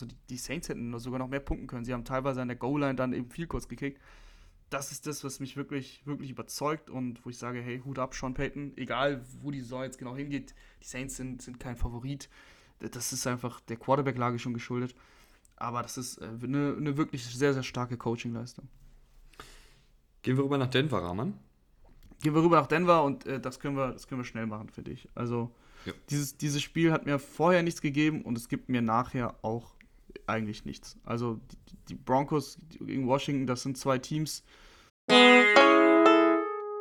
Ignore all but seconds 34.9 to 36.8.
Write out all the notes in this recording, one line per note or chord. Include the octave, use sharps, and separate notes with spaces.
G#3 B3
C#4 E4 C#5
A4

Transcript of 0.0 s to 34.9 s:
Und die, die Saints hätten sogar noch mehr punkten können. Sie haben teilweise an der Goal-Line dann eben viel kurz gekickt. das ist das, was mich wirklich, wirklich überzeugt und wo ich sage, hey, Hut ab, Sean Payton, egal wo die Saison jetzt genau hingeht, die Saints sind, sind kein Favorit. Das ist einfach der Quarterback-Lage schon geschuldet. Aber das ist äh, eine, eine wirklich sehr, sehr starke Coaching-Leistung. Gehen wir rüber nach Denver, Rahman? Gehen wir rüber nach Denver und äh, das, können wir, das können wir schnell machen, finde ich. Also, ja. dieses, dieses Spiel hat mir vorher nichts gegeben und es gibt mir nachher auch eigentlich nichts. Also, die, die Broncos gegen Washington, das sind zwei Teams.